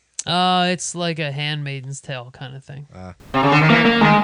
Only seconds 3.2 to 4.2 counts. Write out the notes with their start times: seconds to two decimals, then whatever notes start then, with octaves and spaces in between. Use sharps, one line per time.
3.34 C3
3.43 C#3
3.52 D3
3.61 D#3
3.70 E3 A#3
3.86 A#3
4.01 D#3 G#3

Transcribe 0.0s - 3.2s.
Uh, it's like a handmaiden's tale kind of thing.